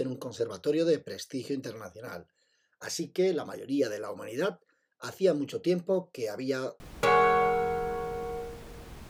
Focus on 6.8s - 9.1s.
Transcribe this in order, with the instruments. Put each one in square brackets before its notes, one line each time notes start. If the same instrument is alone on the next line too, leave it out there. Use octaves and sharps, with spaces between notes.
[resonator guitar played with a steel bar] E3 G#3 C#5 [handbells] A#4 F#5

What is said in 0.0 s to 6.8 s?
en un conservatorio de prestigio internacional, así que la mayoría de la humanidad hacía mucho tiempo que había